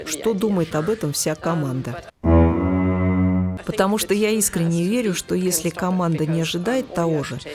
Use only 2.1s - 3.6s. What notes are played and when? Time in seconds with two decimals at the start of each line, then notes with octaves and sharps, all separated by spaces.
2.23 E2
2.54 F#2